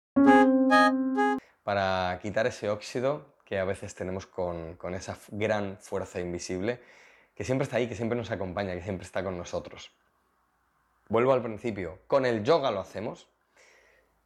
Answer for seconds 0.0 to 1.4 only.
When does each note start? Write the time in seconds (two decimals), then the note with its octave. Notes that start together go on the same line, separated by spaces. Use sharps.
0.16 C#4
0.26 C4 G#4
0.71 D#5 G#5
1.17 G#4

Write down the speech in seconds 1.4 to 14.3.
para quitar ese óxido que a veces tenemos con, con esa gran fuerza invisible que siempre está ahí, que siempre nos acompaña, que siempre está con nosotros. Vuelvo al principio, con el yoga lo hacemos.